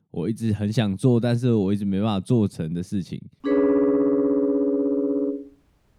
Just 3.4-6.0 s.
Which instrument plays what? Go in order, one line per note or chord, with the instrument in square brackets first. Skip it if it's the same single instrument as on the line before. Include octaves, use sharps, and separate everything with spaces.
[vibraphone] C#4 D4 G#4 B4 C#5